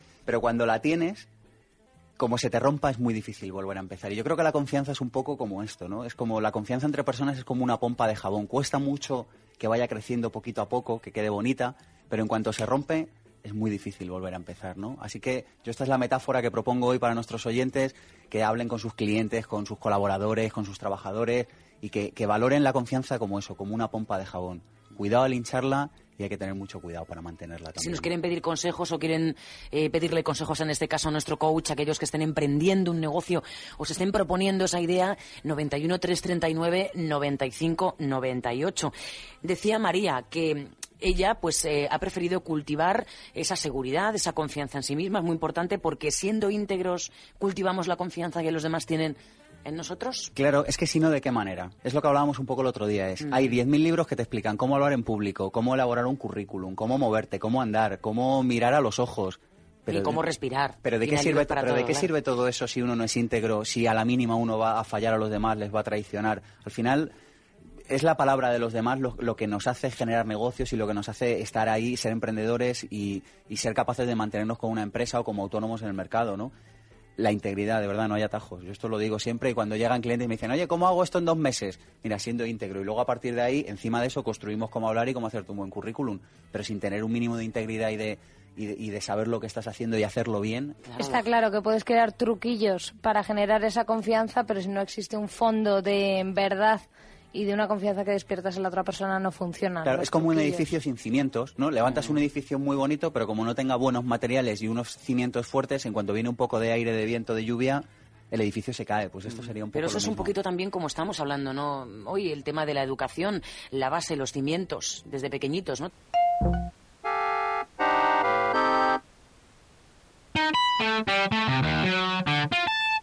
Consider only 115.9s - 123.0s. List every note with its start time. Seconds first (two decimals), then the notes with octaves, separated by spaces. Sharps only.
116.14 F5
116.41 C2 F3
116.53 F#5
117.05 G4 A4 F5 G#5
117.79 D4 D#4 G4 C5 F#5 A#5
118.23 A2 G4 B4 F5
118.53 C4 D#4 G4 A4 G6
120.36 D#4
120.55 B5
120.80 A3
121.08 G3
121.32 A3
121.47 C3
121.62 D#2
121.84 F#3
122.27 D3
122.52 F4
122.67 A5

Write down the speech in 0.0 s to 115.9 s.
pero cuando la tienes, como se te rompa es muy difícil volver a empezar. Y yo creo que la confianza es un poco como esto, ¿no? Es como la confianza entre personas es como una pompa de jabón. Cuesta mucho que vaya creciendo poquito a poco, que quede bonita, pero en cuanto se rompe es muy difícil volver a empezar, ¿no? Así que yo esta es la metáfora que propongo hoy para nuestros oyentes, que hablen con sus clientes, con sus colaboradores, con sus trabajadores y que, que valoren la confianza como eso, como una pompa de jabón. Cuidado al hincharla y hay que tener mucho cuidado para mantenerla también. Si nos quieren pedir consejos o quieren eh, pedirle consejos, en este caso a nuestro coach, aquellos que estén emprendiendo un negocio o se estén proponiendo esa idea, 91 339 95 98. Decía María que ella pues eh, ha preferido cultivar esa seguridad, esa confianza en sí misma, es muy importante porque siendo íntegros cultivamos la confianza que los demás tienen en nosotros. Claro, es que si no, ¿de qué manera? Es lo que hablábamos un poco el otro día. Es, Hay 10.000 libros que te explican cómo hablar en público, cómo elaborar un currículum, cómo moverte, cómo andar, cómo mirar a los ojos. Y cómo respirar. Pero ¿de qué, sirve, pero ¿de todo, qué claro. sirve todo eso si uno no es íntegro, si a la mínima uno va a fallar a los demás, les va a traicionar? Al final es la palabra de los demás lo, lo que nos hace generar negocios y lo que nos hace estar ahí, ser emprendedores y, y ser capaces de mantenernos como una empresa o como autónomos en el mercado, ¿no? La integridad, de verdad, no hay atajos. Yo esto lo digo siempre y cuando llegan clientes y me dicen, oye, ¿cómo hago esto en dos meses? Mira, siendo íntegro. Y luego a partir de ahí, encima de eso, construimos cómo hablar y cómo hacerte un buen currículum. Pero sin tener un mínimo de integridad y de, y de, y de saber lo que estás haciendo y hacerlo bien, Está claro que puedes crear truquillos para generar esa confianza, pero si no existe un fondo de verdad y de una confianza que despiertas en la otra persona no funciona. Claro, es como un edificio sin cimientos, ¿no? Levantas un edificio muy bonito, pero como no tenga buenos materiales y unos cimientos fuertes, en cuanto viene un poco de aire, de viento, de lluvia, el edificio se cae. Pues esto sería un poco Pero eso lo es un poquito también como estamos hablando, ¿no? Hoy el tema de la educación, la base, los cimientos, desde pequeñitos, ¿no?